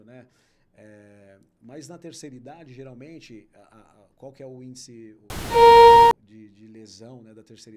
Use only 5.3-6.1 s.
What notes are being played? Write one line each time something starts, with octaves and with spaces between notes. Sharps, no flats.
A#4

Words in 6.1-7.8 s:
de, de, lesão né, da terceira